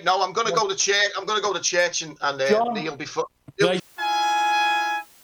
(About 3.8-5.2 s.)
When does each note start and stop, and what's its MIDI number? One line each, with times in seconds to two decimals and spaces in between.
3.99 4.98 64
3.99 4.98 65
3.99 4.98 80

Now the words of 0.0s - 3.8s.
No, I'm going to go to church. I'm going to go to church and, and uh, John, Neil before. Right.